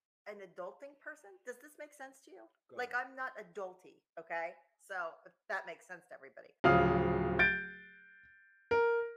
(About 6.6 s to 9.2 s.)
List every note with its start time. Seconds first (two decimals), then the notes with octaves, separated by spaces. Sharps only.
6.64 D1 C#3 F3 F5 D#6 F6
7.39 G6 A6 D7
8.71 A#4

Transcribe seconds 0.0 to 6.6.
an adulting person. Does this make sense to you? Go like ahead. I'm not adulty, okay? So if that makes sense to everybody.